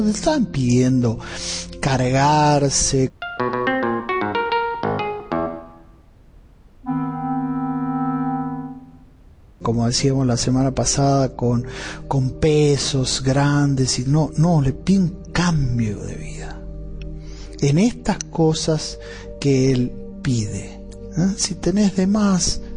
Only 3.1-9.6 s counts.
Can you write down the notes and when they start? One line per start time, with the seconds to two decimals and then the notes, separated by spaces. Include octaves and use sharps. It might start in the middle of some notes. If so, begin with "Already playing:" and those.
3.22 F5
3.40 B2
3.53 B2
3.67 C4
3.83 A#2
4.09 F#4
4.21 G#2
4.35 A#4
4.52 A#4
4.83 G#1
4.99 G#4
5.32 E2
6.86 D#3 B3 C4